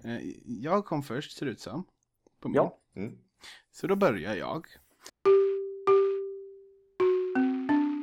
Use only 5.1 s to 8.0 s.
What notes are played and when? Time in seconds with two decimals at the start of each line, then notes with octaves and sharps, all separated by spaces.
5.25 G4
5.87 G4
7.00 F#4
7.35 C4
7.69 D4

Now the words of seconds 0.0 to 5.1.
Eh, Jag kom först, ser det ut som. På min. Ja. Mm. Så då börjar jag.